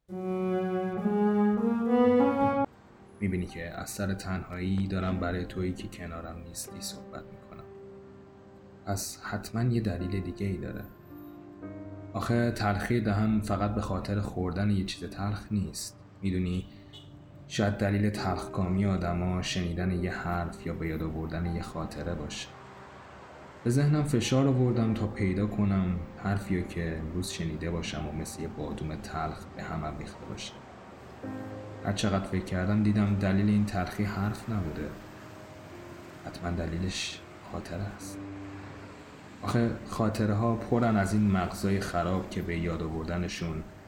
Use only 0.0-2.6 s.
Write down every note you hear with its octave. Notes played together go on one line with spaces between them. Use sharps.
F#3
G#3
A#3
B3
C#4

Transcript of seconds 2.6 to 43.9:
می‌بینی که از سر تنهایی دارم برای تویی که کنارم نیستی صحبت می‌کنم. پس حتما یه دلیل دیگه ای داره. آخه تلخی دهن فقط به خاطر خوردن یه چیز تلخ نیست. می‌دونی؟ شاید دلیل تلخکامی آدما شنیدن یه حرف یا به یاد آوردن یه خاطره باشه. به ذهنم فشار آوردم تا پیدا کنم حرفی که امروز شنیده باشم و مثل یه بادوم تلخ به هم ریخته باشه. هر چقدر فکر کردم دیدم دلیل این تلخی حرف نبوده. حتما دلیلش خاطره است. آخه خاطره ها پرن از این مغزای خراب که به یاد آوردنشون